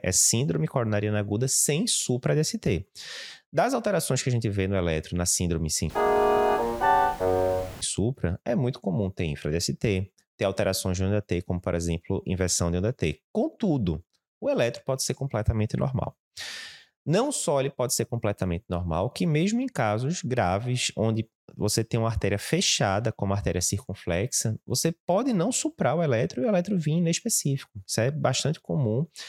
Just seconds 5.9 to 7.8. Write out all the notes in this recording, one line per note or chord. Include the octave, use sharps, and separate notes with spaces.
G#3 A#3 D4 E4 F#4 G#4
A#2
E2 C#4 G4 B4 F#5 A5
F#2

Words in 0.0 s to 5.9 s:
É síndrome coronariana aguda sem supra-DST. Das alterações que a gente vê no eletro na síndrome sem